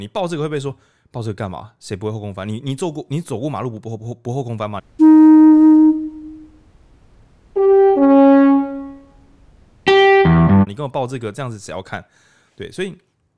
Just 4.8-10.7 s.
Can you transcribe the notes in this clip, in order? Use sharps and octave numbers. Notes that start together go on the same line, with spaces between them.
D#4
G4
C#4
G4
E2
G2